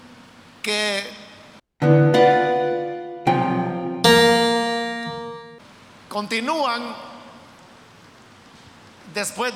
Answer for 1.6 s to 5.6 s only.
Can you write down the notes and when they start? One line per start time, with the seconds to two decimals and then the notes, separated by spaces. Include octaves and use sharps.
1.82 D3 E3 B3
2.14 F4 B4 D5 F#5
3.27 B1 C3 F3 G5
4.05 A#3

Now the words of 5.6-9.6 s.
continúan después